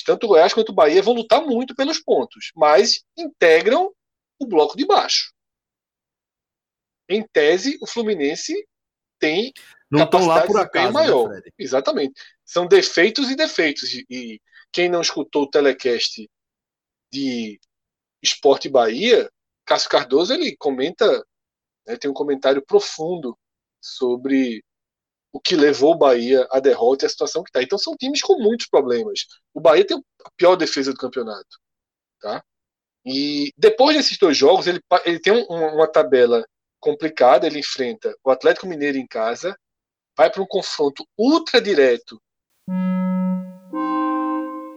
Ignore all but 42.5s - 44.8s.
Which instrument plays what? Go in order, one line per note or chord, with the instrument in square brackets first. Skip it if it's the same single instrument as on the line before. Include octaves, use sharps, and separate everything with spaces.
[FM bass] F#3
[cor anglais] C4 [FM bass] D#4